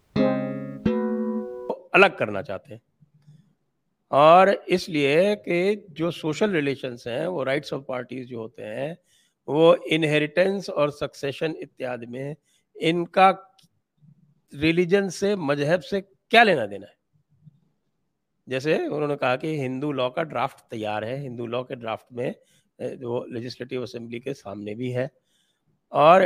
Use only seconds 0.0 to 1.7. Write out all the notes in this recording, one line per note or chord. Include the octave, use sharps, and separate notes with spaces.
C#3 G#3 C4
A3 A#3 F#4 B4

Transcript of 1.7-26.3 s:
अलग करना चाहते हैं। और इसलिए कि जो सोशल रिलेशंस हैं, वो राइट्स ऑफ़ पार्टीज़ जो होते हैं वो इनहेरिटेंस और सक्सेशन इत्यादि में इनका रिलीजन से, मज़हब से क्या लेना देना है? जैसे उन्होंने कहा कि हिंदू लॉ का ड्राफ्ट तैयार है, हिंदू लॉ के ड्राफ्ट में जो लेजिस्लेटिव असेंबली के सामने भी है। और